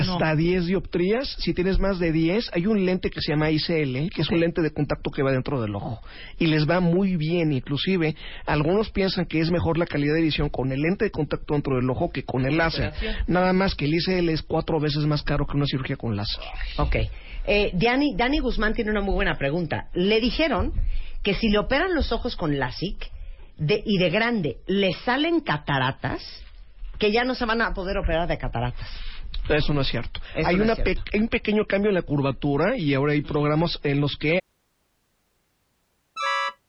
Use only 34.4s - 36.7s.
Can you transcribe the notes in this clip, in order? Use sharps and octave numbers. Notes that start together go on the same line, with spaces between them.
C#5 B5 D6 E6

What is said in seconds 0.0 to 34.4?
Hasta 10 dioptrías. Si tienes más de 10, hay un lente que se llama ICL, que es un lente de contacto que va dentro del ojo. Y les va muy bien. Inclusive, algunos piensan que es mejor la calidad de visión con el lente de contacto dentro del ojo que con el láser. Nada más que el ICL es cuatro veces más caro que una cirugía con láser. Ok. Eh, Dani, Dani Guzmán tiene una muy buena pregunta. Le dijeron que si le operan los ojos con LASIK de, y de grande le salen cataratas, que ya no se van a poder operar de cataratas. Eso no es cierto. Eso hay, no una es cierto. pe- hay un pequeño cambio en la curvatura y ahora hay programas en los que